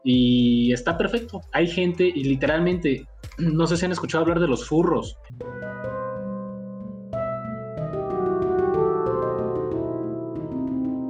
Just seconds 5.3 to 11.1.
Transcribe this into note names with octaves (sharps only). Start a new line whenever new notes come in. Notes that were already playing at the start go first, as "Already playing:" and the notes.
Already playing: B2
B4
G3
D#5
B2 C5
G3
B2
A3
B2 E5
A3
D#3 D#5
G4
F#3 F#4
E4
A3 F#4
G4
D#3 A4
B2 C5
D#5
A3 F#4
D#4
B2 E4
A3
D#3 D#4
C4
A3 C4
D#4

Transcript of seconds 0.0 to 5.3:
Y está perfecto. Hay gente y literalmente, no sé si han escuchado hablar de los furros.